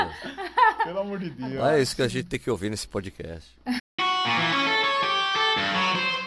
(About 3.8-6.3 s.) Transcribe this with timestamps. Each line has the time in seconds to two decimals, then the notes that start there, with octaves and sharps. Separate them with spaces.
3.99 F#4
4.25 A#2
4.37 E3
4.52 C#4
4.67 A4
4.84 C#5
5.03 G4
5.36 A4
5.57 G2
5.74 F#3
5.95 C5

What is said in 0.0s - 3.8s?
Deus. Pelo amor de Deus. Olha isso que a gente tem que ouvir nesse podcast.